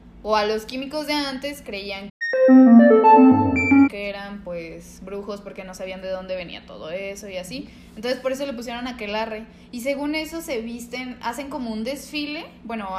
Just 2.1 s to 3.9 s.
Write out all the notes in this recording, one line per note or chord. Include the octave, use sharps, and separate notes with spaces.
A#6
C5
C4
A#3
D5
A4
A5
C4
G#2
F#2
D7
C#4